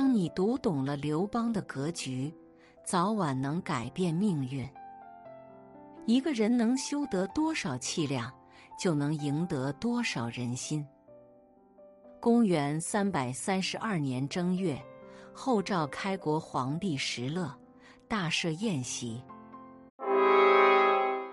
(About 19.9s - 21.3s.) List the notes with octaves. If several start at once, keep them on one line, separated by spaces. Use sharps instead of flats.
G#3 C4 E4 G4 G#4 C#5